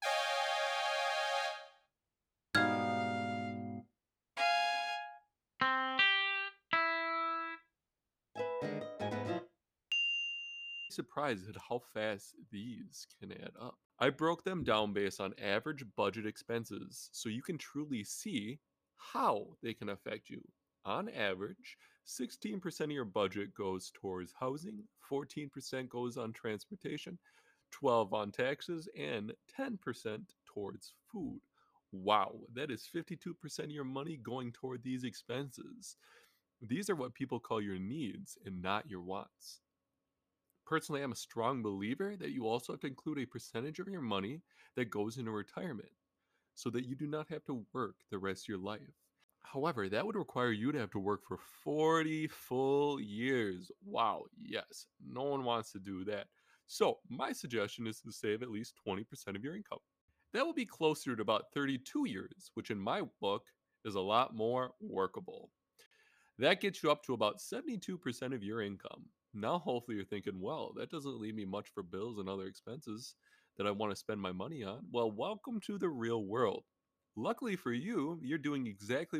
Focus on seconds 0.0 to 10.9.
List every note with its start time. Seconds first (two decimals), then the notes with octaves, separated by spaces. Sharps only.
0.02 C#5 D#5 F5 G5 G#5
2.55 G#2 B2 G3 B3 D#4 F5 F6 G#6
4.37 F5 G#5
5.61 C4
5.99 G4
6.73 E4
8.35 B4 E5 G#5
8.62 D3 D#3 G#3
8.81 D#5
9.00 E2 G#2 G#3 F#4 G#5
9.11 G#2 A3 B3 B4
9.25 B2 F3 F#3 E4 F4
9.92 F7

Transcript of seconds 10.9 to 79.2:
surprised at how fast these can add up. I broke them down based on average budget expenses so you can truly see how they can affect you. On average, 16% of your budget goes towards housing, 14% goes on transportation, 12 on taxes, and 10% towards food. Wow, that is 52% of your money going toward these expenses. These are what people call your needs and not your wants. Personally, I'm a strong believer that you also have to include a percentage of your money that goes into retirement so that you do not have to work the rest of your life. However, that would require you to have to work for 40 full years. Wow, yes, no one wants to do that. So, my suggestion is to save at least 20% of your income. That will be closer to about 32 years, which in my book is a lot more workable. That gets you up to about 72% of your income. Now, hopefully, you're thinking, well, that doesn't leave me much for bills and other expenses that I want to spend my money on. Well, welcome to the real world. Luckily for you, you're doing exactly